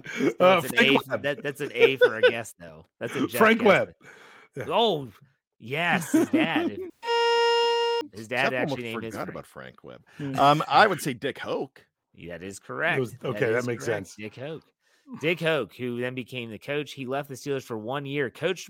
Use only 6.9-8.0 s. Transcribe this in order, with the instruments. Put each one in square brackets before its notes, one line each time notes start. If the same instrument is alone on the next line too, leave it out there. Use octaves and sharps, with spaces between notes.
[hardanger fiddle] A#4